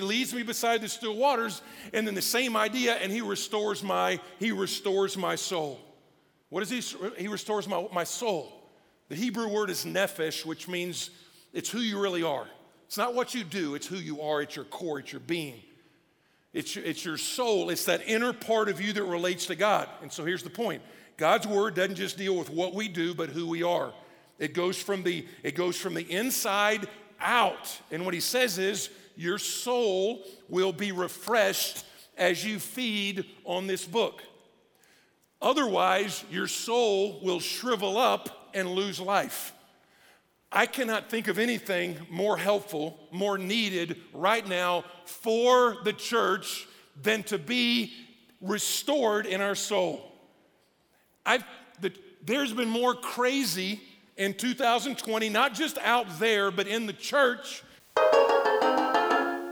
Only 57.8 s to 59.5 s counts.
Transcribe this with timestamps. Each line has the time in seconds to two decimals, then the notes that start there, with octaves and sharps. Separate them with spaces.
57.97 C5 D#5
58.12 A#4 C#5
58.29 A#4 C#5
58.45 A4 C5
58.62 C4 D#4
58.77 C4 D#4
58.94 F4 A4
59.11 C#4 F4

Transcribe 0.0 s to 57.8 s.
leads me beside the still waters. And then the same idea, and He restores my, He restores my soul. What is He? He restores my, my soul. The Hebrew word is nephesh, which means it's who you really are. It's not what you do, it's who you are, it's your core, it's your being. It's, it's your soul, it's that inner part of you that relates to God. And so here's the point God's word doesn't just deal with what we do, but who we are. It goes from the, it goes from the inside out. And what he says is, your soul will be refreshed as you feed on this book. Otherwise, your soul will shrivel up and lose life. I cannot think of anything more helpful, more needed right now for the church than to be restored in our soul. I've, the, there's been more crazy in 2020, not just out there, but in the church